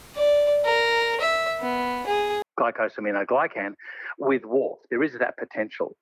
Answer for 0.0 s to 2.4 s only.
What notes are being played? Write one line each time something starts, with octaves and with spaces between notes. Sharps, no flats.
D5
A#4
E5
B3
G#4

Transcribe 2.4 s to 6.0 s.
glycosaminoglycan with WARF. There is that potential.